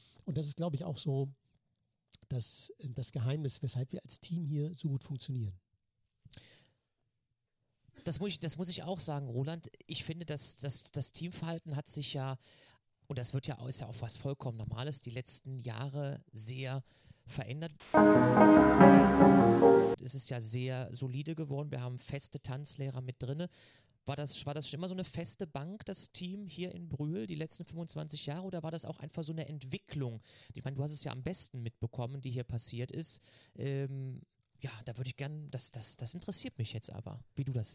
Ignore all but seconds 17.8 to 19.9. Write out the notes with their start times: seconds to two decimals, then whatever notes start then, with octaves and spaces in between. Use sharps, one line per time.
17.94 G#3 D#4
18.15 B2
18.37 G#3 D#4
18.56 C#2
18.78 C#3 G3 C#4
18.98 C#2
19.20 C#3 G3 C#4
19.40 A#2
19.62 A#3 C#4 G4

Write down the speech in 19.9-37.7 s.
Es ist ja sehr solide geworden. Wir haben feste Tanzlehrer mit drinne. War das, war das schon immer so eine feste Bank, das Team hier in Brühl, die letzten 25 Jahre, oder war das auch einfach so eine Entwicklung? Ich meine, du hast es ja am besten mitbekommen, die hier passiert ist. Ähm, ja, da würde ich gerne, das, das, das interessiert mich jetzt aber, wie du das